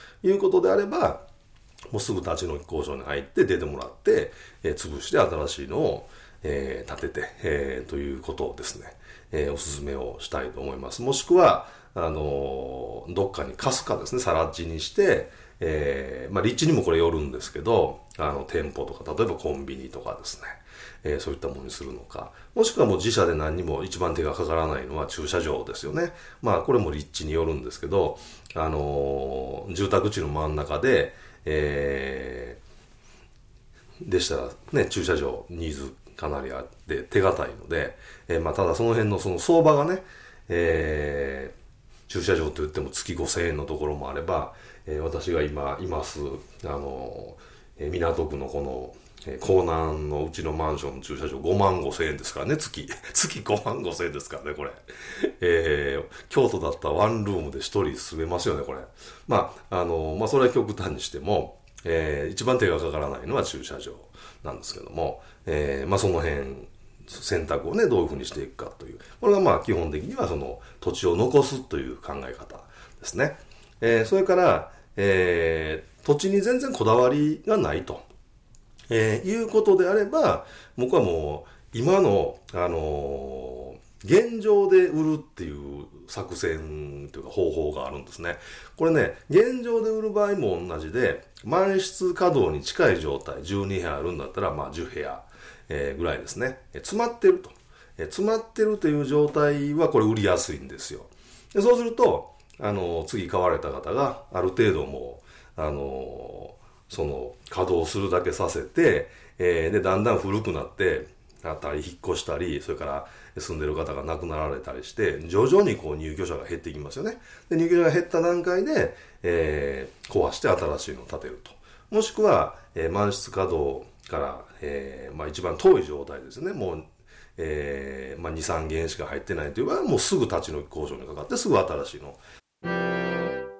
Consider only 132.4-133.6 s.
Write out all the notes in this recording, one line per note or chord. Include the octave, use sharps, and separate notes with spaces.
C2 F3 G3 G4 B4